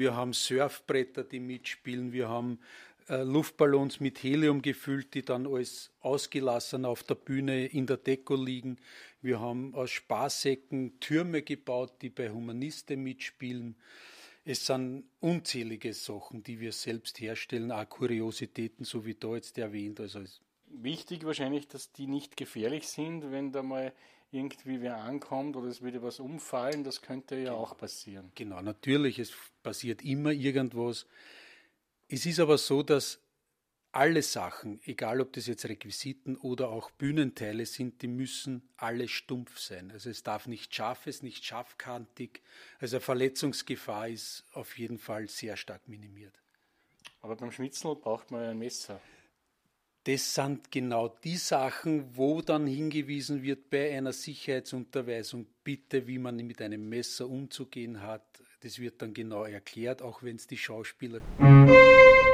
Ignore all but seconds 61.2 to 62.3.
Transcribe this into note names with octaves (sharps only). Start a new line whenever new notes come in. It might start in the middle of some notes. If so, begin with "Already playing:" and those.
C#3
C5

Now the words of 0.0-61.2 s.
Wir haben Surfbretter, die mitspielen. Wir haben äh, Luftballons mit Helium gefüllt, die dann als ausgelassen auf der Bühne in der Deko liegen. Wir haben aus Sparsäcken Türme gebaut, die bei Humaniste mitspielen. Es sind unzählige Sachen, die wir selbst herstellen, auch Kuriositäten, so wie da jetzt erwähnt. Also Wichtig wahrscheinlich, dass die nicht gefährlich sind, wenn da mal irgendwie wer ankommt oder es würde was umfallen, das könnte ja auch passieren. Genau, natürlich, es passiert immer irgendwas. Es ist aber so, dass alle Sachen, egal ob das jetzt Requisiten oder auch Bühnenteile sind, die müssen alle stumpf sein. Also es darf nicht scharf, es nicht scharfkantig. Also Verletzungsgefahr ist auf jeden Fall sehr stark minimiert. Aber beim Schmitzel braucht man ja ein Messer. Das sind genau die Sachen, wo dann hingewiesen wird bei einer Sicherheitsunterweisung, bitte, wie man mit einem Messer umzugehen hat. Das wird dann genau erklärt, auch wenn es die Schauspieler